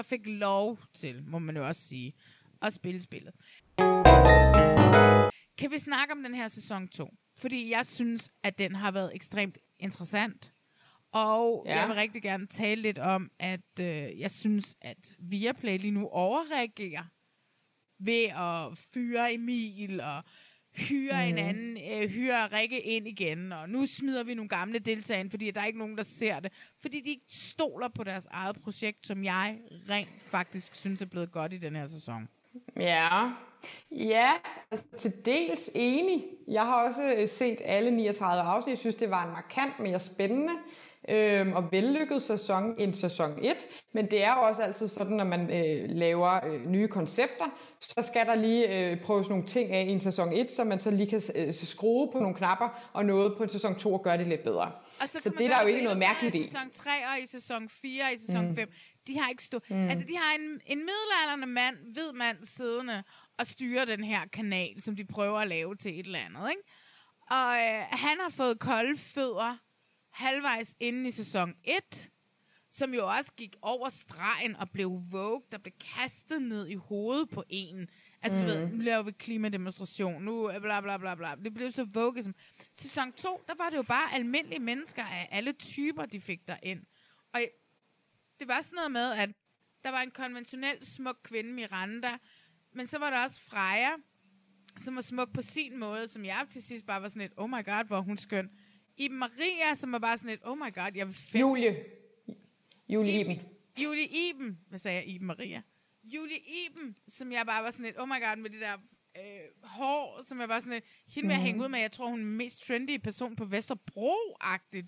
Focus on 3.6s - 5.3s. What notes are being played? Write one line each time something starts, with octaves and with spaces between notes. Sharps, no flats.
F#3 G#4
C2 D#3 F#3 B3 E4 C5 F#5
A4 D#5 A5 A#6
D#3 G#3 E6
B1 G#2 D#3 F#3 D4
G#4 A#4 B4 E5 F#5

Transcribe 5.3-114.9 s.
Kan vi snakke om den her sæson 2? Fordi jeg synes, at den har været ekstremt interessant. Og Ja. jeg vil rigtig gerne tale lidt om, at øh, jeg synes, at Viaplay lige nu overreagerer ved at fyre Emil og hyre mm. en Mhm. anden, øh, hyre Rikke ind igen, og nu smider vi nogle gamle deltagere ind, fordi der er ikke nogen, der ser det. Fordi de ikke stoler på deres eget projekt, som jeg rent faktisk synes er blevet godt i den her sæson. Ja, ja altså, til dels enig. Jeg har også øh, set alle 39 afsnit. Jeg synes, det var en markant mere spændende øhm, og vellykket sæson end sæson 1. Men det er jo også altid sådan, når man øh, laver øh, nye koncepter, så skal der lige øh, prøves nogle ting af i en sæson 1, så man så lige kan øh, skrue på nogle knapper og noget på en sæson 2 og gøre det lidt bedre. Og så man det er der jo ikke noget mærkeligt i i. sæson 3 og i sæson 4 og i sæson Mm. 5. De har ikke stå... Mm. Altså, de har en, en middelalderne mand, hvid mand, siddende og styrer den her kanal, som de prøver at lave til et eller andet, ikke? Og øh, han har fået kolde fødder halvvejs inden i sæson 1, som jo også gik over stregen og blev Vogue, der blev kastet ned i hovedet på en. Altså, mm. du ved, nu laver vi klimademonstration, nu bla bla bla bla. Det blev så Vogue. Sæson 2, der var det jo bare almindelige mennesker af alle typer, de fik derind. Og det var sådan noget med, at der var en konventionel smuk kvinde, Miranda, men så var der også Freja, som var smuk på sin måde, som jeg til sidst bare var sådan lidt, oh my god, hvor hun skøn. Iben Maria, som var bare sådan lidt, oh my god, jeg vil feste. Julie. Julie Iben. Julie Iben. Hvad sagde jeg? Iben Maria. Julie Iben, som jeg bare var sådan lidt, oh my god, med det der øh, hår, som jeg bare sådan lidt, hende vil jeg Mhm. hænge ud med, jeg tror, hun er den mest trendy person på Vesterbro-agtig,